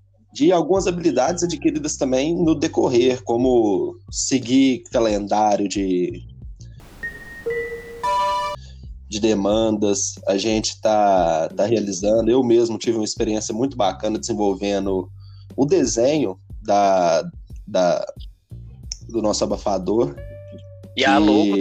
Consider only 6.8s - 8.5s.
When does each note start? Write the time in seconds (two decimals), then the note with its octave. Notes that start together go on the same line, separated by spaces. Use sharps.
7.03 A#6
7.46 A#4 B6
8.03 D5 B5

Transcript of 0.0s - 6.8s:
de algumas habilidades adquiridas também no decorrer, como seguir calendário de,